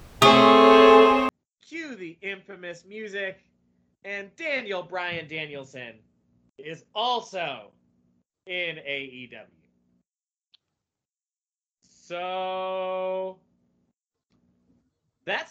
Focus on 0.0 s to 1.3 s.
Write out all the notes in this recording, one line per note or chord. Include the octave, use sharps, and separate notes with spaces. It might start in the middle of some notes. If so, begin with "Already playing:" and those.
A3 C4 G#4 C5 C#5 D#6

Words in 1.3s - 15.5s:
cue the infamous music, and Daniel Bryan Danielson is also in AEW. So that